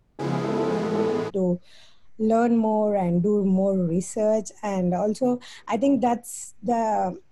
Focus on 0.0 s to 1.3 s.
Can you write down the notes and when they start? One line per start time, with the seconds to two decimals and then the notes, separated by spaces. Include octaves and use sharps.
0.19 C#3 F3 G#3 B3 E4 G#4
0.32 G#4
0.45 A4
0.57 A4
0.70 A2 E3 G#3 B3 G#4
0.83 A4
0.95 A4
1.09 G#4